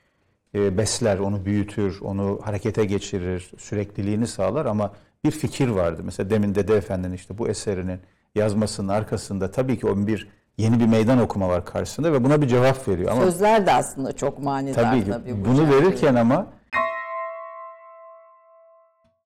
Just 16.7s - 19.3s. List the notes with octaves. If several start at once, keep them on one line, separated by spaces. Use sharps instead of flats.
E5 C6 C#6 A#6 C7 D#7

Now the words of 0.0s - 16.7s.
besler, onu büyütür, onu harekete geçirir, sürekliliğini sağlar ama bir fikir vardı. Mesela demin Dede Efendi'nin işte bu eserinin yazmasının arkasında tabii ki o bir yeni bir meydan okuma var karşısında ve buna bir cevap veriyor. Ama Sözler de aslında çok manidar Tabii tabii. ki. bu Bunu verirken ama